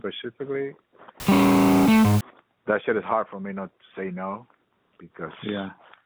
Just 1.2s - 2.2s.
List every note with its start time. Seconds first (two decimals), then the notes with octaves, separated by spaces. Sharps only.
1.28 G3 C#4
1.88 A3
2.04 G#2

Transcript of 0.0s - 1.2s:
specifically,